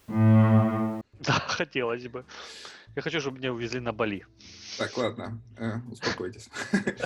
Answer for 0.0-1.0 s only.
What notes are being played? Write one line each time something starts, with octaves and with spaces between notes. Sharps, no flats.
A2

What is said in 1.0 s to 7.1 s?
Да, хотелось бы. Я хочу, чтобы меня увезли на Бали. Так, ладно, э, успокойтесь.